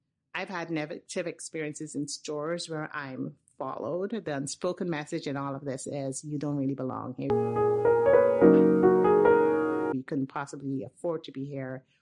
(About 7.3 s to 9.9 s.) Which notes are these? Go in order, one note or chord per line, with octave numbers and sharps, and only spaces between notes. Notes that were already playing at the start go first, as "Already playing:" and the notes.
Already playing: A#2 A#3 G#4
G#4
A#4
C#5
B4
C#3 F#3 A#3 D#4 A#4
F#4
G#4
A#4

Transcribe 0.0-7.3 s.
I've had negative experiences in stores where I'm followed. The unspoken message in all of this is you don't really belong here.